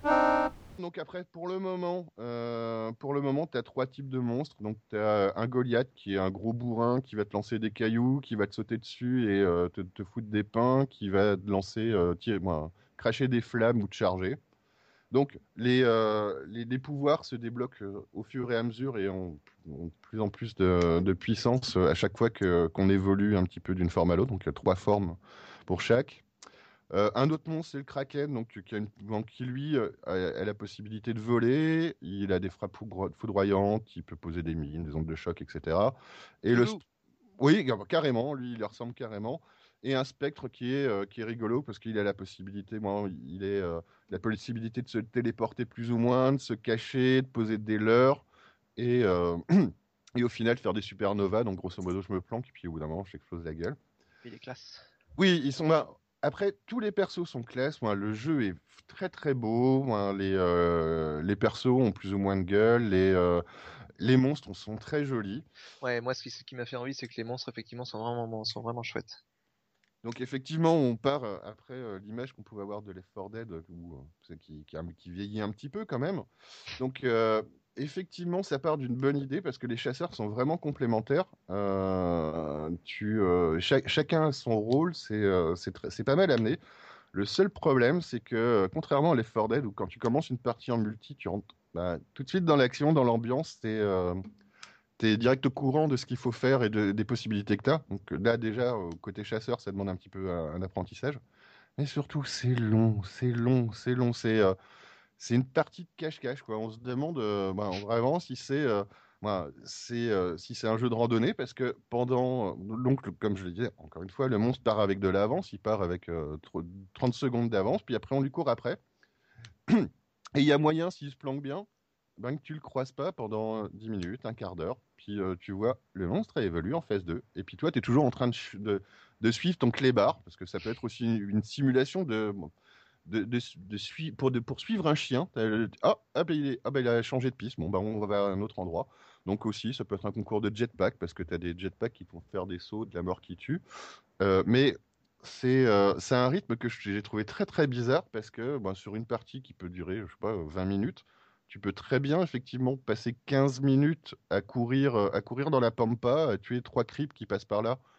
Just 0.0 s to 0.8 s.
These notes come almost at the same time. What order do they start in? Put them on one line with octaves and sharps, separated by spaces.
D4 D#4 C4